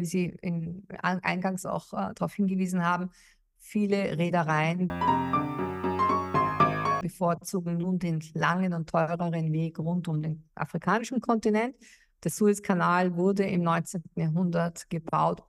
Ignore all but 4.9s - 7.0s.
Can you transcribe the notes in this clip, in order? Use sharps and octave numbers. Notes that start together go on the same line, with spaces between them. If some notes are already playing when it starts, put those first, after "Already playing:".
Already playing: F2
B5
C3 A#5
D3 D6
F#2
F#2
C6
F#2 C#6
G#1 C6
G#1 D6
C#6